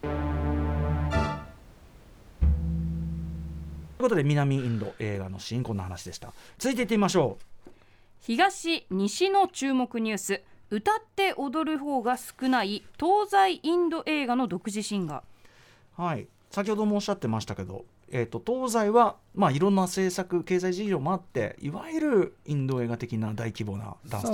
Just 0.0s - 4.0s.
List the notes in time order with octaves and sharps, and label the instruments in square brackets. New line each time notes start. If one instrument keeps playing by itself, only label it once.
[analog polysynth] D#2 D3
D2 G2 E5 A5 D6 F6
[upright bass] D2 E3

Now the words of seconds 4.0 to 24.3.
うことで南インド映画のシーンこんな話でした続いていってみましょ東西の注目ニュース歌って踊る方が少ない東西インド映画の独自シンガー。うはい。先ほどもおっしゃってましたけどえー、と東西は、まあ、いろんな政策経済事情もあっていわゆるインド映画的な大規模なダンスとか。